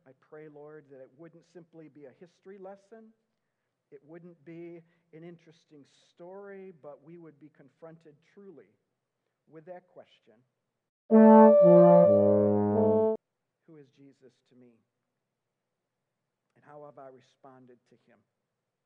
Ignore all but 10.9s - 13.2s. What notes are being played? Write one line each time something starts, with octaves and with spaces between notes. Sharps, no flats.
A3 D5
F3
G#2
A3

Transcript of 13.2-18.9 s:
Who is Jesus to me? And how have I responded to him?